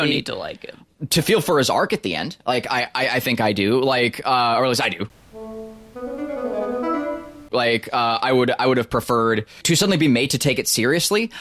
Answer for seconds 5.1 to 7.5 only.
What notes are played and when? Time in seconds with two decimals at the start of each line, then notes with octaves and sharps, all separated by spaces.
5.31 A3
5.95 B3
6.07 C#4
6.18 D4
6.28 C#4
6.36 B3
6.44 A3
6.52 G#3
6.61 B3
6.72 B3
6.83 E4
6.93 D4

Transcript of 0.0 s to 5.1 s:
I don't need to like him. to feel for his arc at the end. Like I, I, I think I do. Like, uh, or at least I do.